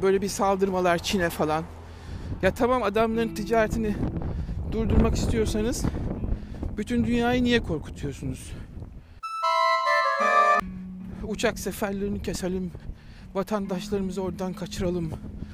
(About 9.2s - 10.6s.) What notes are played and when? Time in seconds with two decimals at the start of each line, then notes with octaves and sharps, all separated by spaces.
9.23 E6
9.43 E5 B5 C6
9.86 D5 E5 C6
10.05 C#5
10.20 G#3 A#3 D5 D6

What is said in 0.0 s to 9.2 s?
Böyle bir saldırmalar Çin'e falan. Ya tamam adamların ticaretini durdurmak istiyorsanız bütün dünyayı niye korkutuyorsunuz?